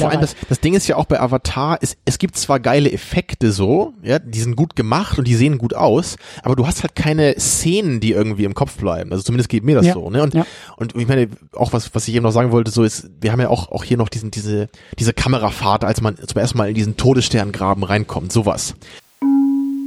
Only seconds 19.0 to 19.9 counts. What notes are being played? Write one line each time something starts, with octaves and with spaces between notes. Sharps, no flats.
C#4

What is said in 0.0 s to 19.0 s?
Vor allem das, das Ding ist ja auch bei Avatar, es, es gibt zwar geile Effekte so, ja, die sind gut gemacht und die sehen gut aus, aber du hast halt keine Szenen, die irgendwie im Kopf bleiben. Also zumindest geht mir das Ja. so, ne? Und, Ja. und ich meine, auch was, was ich eben noch sagen wollte, so ist, wir haben ja auch, auch hier noch diesen, diese, diese Kamerafahrt, als man zum ersten Mal in diesen Todessterngraben reinkommt, sowas.